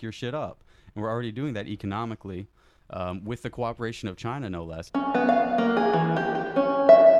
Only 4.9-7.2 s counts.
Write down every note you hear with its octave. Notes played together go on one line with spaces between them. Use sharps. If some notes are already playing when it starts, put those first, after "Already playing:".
C#4
B3
F5
A#3
G#4
E3
G4
G4
C#4
E5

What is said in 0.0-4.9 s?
your shit up. And we're already doing that economically um, with the cooperation of China, no less.